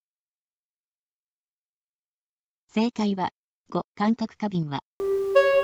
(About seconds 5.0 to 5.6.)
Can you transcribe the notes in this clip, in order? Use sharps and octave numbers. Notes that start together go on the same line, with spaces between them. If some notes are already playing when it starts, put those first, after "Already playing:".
Already playing: G4
C#5